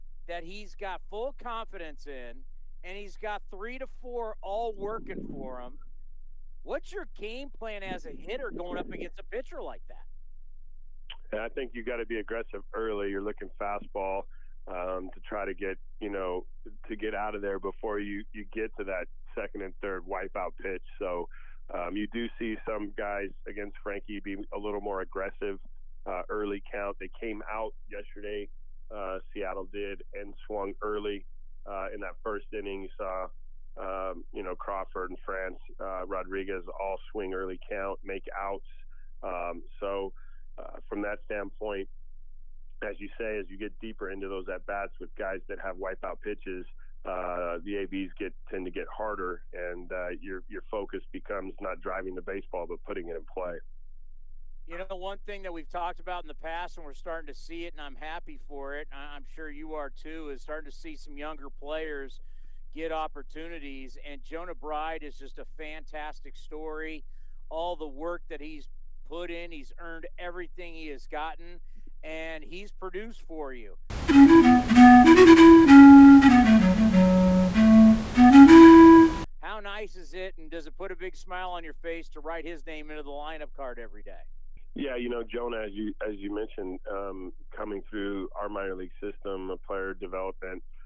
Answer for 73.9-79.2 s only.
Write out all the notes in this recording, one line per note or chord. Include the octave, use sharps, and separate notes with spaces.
E4
C#4
E4
B3
A3
B3
E4
F#4
E4
E4
C#4
C#4
B3
A3
F#3
A3
F#3
A3
B3
C#4
E4